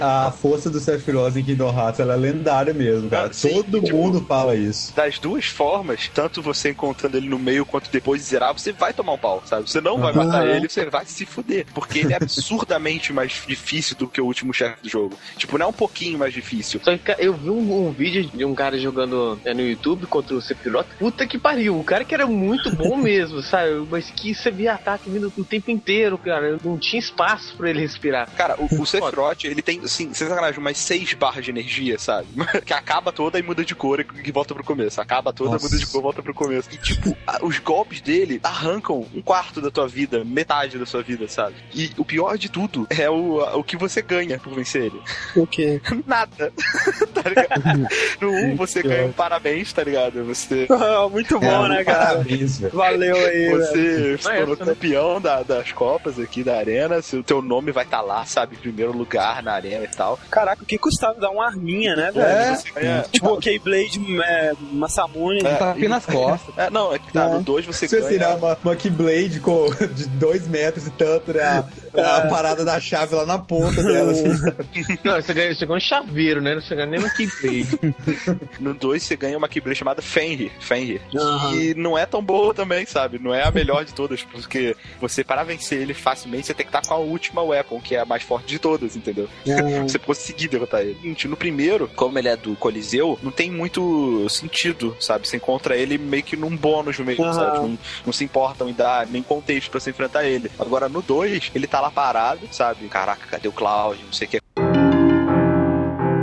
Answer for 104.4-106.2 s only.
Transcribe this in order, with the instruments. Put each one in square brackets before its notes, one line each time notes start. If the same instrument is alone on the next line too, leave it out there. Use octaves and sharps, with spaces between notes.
[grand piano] F2 C3 E3 [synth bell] G4
[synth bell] C#4
E4
C#4
[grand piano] F2 C3 E3
C3 E3